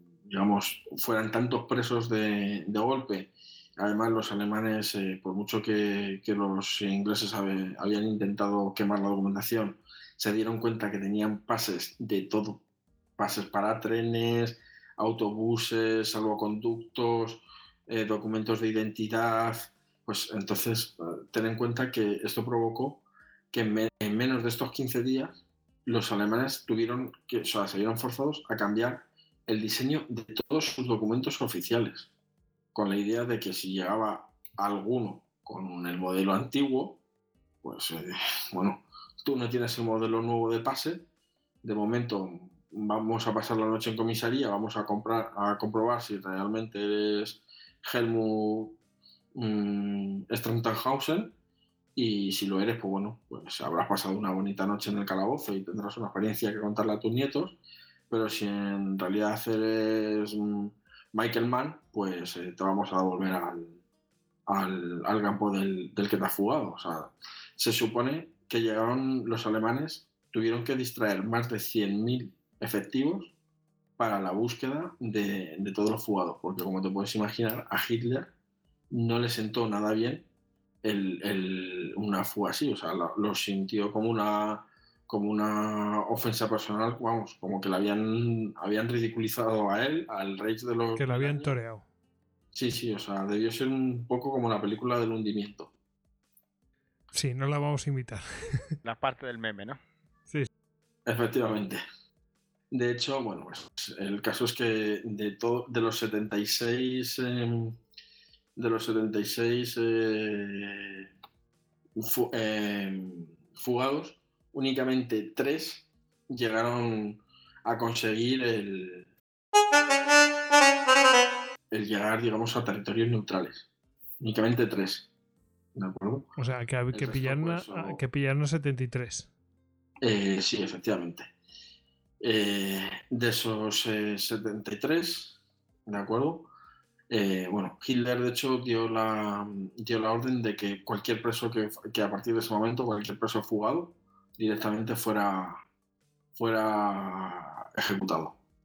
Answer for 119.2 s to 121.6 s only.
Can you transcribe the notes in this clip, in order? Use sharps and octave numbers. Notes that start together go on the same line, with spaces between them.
G#4
D4
C#4
D4
D4
C#4
C4
C#4
C4
B3